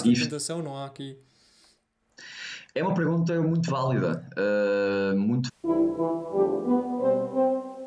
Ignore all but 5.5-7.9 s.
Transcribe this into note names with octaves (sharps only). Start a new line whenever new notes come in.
D2 C3 E3 G3 E4
E3 E4
E2 D3 F3 G3 A3 G4
B3 B4
B2 G3 C4 C5
C4 C5